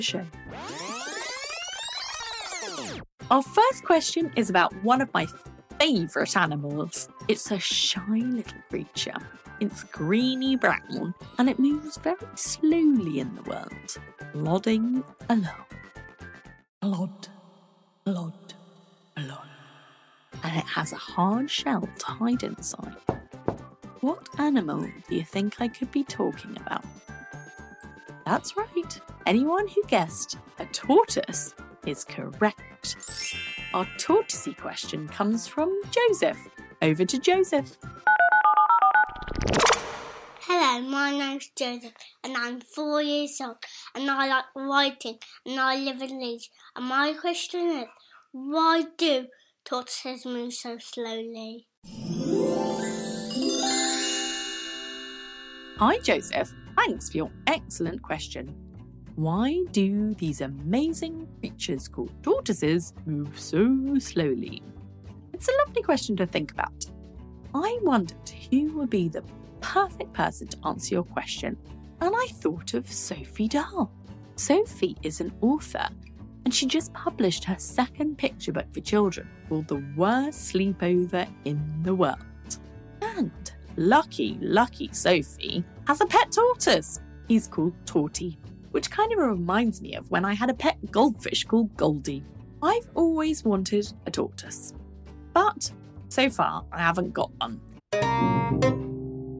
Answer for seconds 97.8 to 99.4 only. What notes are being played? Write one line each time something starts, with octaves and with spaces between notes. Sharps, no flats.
G#3
C2 A#3
A#2 F#3 C#4 F4
C#2
C3 D#3
C4
C3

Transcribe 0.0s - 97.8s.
show. Our first question is about one of my favourite animals. It's a shy little creature. It's greeny brown and it moves very slowly in the world, plodding along. Plod, plod, plod. And it has a hard shell to hide inside. What animal do you think I could be talking about? That's right. Anyone who guessed a tortoise is correct. Our tortoisey question comes from Joseph. Over to Joseph. Hello, my name's Joseph and I'm four years old and I like writing and I live in Leeds. And my question is, why do tortoises move so slowly? Hi, Joseph. Thanks for your excellent question. Why do these amazing creatures called tortoises move so slowly? It's a lovely question to think about. I wondered who would be the perfect person to answer your question, and I thought of Sophie Dahl. Sophie is an author, and she just published her second picture book for children called The Worst Sleepover in the World. And lucky, lucky Sophie has a pet tortoise. He's called Torty, which kind of reminds me of when I had a pet goldfish called Goldie. I've always wanted a tortoise, but so far I haven't got one.